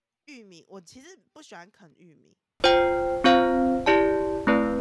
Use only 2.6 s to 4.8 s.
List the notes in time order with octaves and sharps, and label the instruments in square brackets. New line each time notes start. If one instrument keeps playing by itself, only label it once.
[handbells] F4 C5 G5
C4 F4 C5 F5
E4 G4 D5 A5
A3 C4 E4 B4 D5